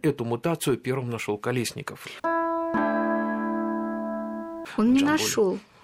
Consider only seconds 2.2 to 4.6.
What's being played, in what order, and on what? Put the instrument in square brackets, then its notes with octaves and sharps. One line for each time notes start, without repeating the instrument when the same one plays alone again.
[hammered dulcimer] E4
[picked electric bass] A3 D4 [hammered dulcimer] E4 G5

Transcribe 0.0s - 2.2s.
эту мутацию первым нашел Колесников.